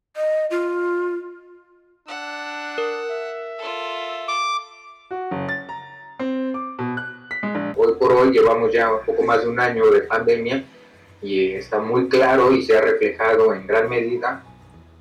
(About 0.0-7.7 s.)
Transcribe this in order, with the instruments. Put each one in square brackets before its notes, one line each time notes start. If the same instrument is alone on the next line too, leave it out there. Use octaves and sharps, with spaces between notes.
[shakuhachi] D#5
F4
[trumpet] D4 [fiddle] F#5 E6
[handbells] A#4
[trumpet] E5
[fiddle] F4 A4
[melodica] D6
[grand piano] F#4
F#1
A6
A#5
C4
D6
B2
F#6
B6
G#3
A#1